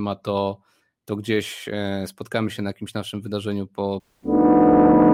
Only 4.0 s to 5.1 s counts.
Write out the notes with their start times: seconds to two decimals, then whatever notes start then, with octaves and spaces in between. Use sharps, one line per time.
4.23 D2 D3 F3 B3 D#4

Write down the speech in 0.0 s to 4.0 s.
ma, to, to gdzieś spotkamy się na jakimś naszym wydarzeniu po,